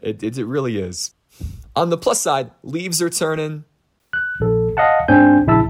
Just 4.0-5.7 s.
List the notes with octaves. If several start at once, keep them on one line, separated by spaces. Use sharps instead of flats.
F#6
A#1 A4
D#5 F5 F#5 A5
G#2 C4 D4 G#5 G6
A#1 C#3 E4 E5 A5 E6